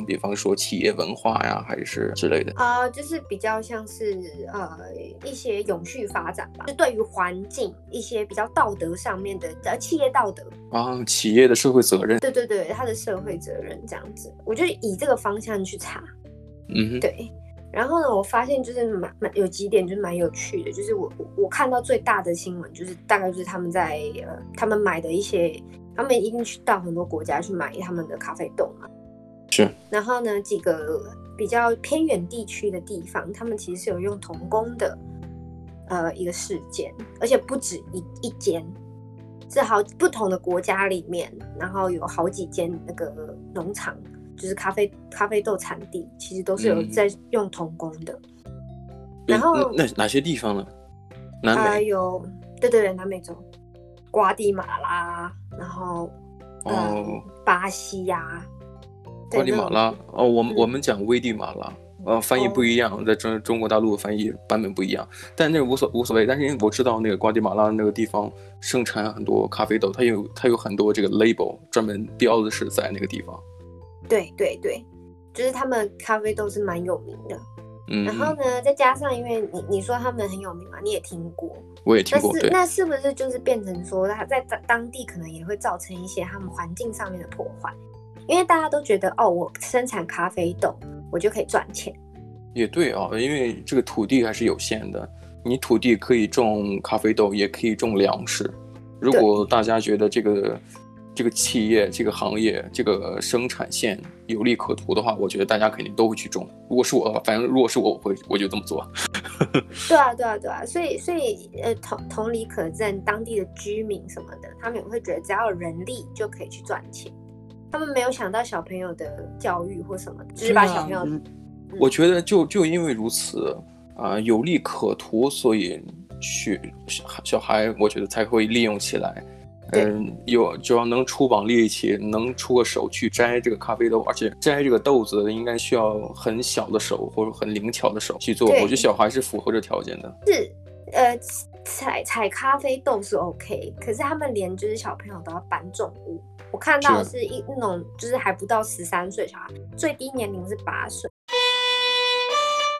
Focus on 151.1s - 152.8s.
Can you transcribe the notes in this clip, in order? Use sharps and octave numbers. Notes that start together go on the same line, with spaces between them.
B4
D5